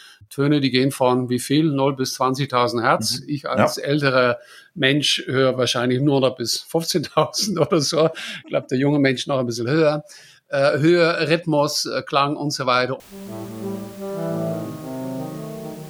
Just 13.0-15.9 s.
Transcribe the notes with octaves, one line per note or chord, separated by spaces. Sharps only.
G3
A2
A2
G3
G3
G3
E3
A2
D#3
C3
C3
F#3
D#3
A3
F#3
D#3